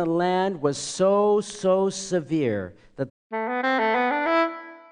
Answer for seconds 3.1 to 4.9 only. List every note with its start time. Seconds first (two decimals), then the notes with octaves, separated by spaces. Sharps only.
3.32 A3
3.48 B3
3.63 C4
3.79 A3
3.95 B3
4.11 D4
4.26 E4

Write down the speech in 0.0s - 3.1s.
land was so, so severe that